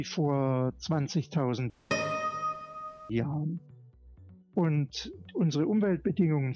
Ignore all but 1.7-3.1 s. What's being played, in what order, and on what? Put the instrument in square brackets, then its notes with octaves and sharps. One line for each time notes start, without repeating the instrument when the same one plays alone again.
[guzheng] D#5